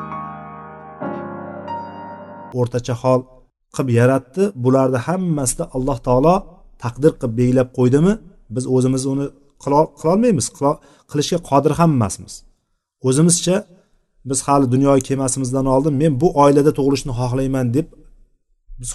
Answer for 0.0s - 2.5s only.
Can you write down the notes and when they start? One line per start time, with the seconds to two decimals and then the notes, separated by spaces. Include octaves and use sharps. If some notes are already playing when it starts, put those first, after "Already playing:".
Already playing: D#2 D#3 G#3 C#6 D#6
0.12 C#6
1.01 G1 G2 F3 G#3 C#4
1.68 A#5